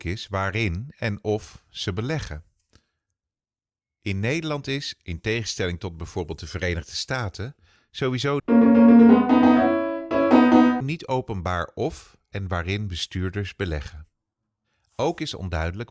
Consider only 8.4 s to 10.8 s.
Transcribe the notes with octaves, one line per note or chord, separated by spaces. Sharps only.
A#3 C#4
A#3 C#4
A#3 C#4
A#3
A#3
G#3 B3
B3 D#4
B3 D#4
C#4 E4
C#4 E4
B3 D#4
B3 D#4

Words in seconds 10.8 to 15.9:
niet openbaar of en waarin bestuurders beleggen. Ook is onduidelijk